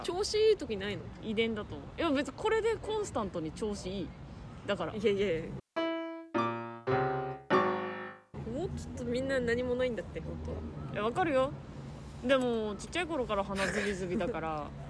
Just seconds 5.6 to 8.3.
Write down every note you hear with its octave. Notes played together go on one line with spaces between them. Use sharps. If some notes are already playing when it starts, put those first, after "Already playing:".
E4
A#2 D6
C#2 C3
G#1 G#2 F#3 C#6 D6